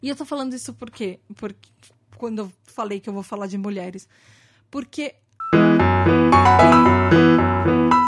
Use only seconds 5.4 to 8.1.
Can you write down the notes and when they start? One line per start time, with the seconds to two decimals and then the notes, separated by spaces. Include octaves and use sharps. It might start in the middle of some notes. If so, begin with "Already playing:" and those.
Already playing: E6
5.53 E3 G#3 B3
5.80 F#2
6.06 E3 B3
6.32 F#2 G#5 C#6
6.45 F#5 B5
6.59 E3 B3 E5 G#5
6.72 B5 E6
6.86 F#2
7.11 E3 B3
7.39 F#2
7.65 E3 B3
7.91 B5 E6